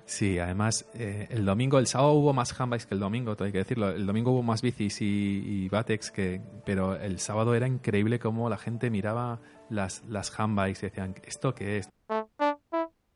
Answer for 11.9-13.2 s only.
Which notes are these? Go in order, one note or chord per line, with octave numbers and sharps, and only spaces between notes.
A3
D4
E4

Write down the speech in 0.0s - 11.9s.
Sí, además, eh, el domingo, el sábado hubo más handbikes que el domingo, hay que decirlo. El domingo hubo más bicis y, y Batex, que, pero el sábado era increíble cómo la gente miraba las, las handbikes y decían, ¿esto qué es?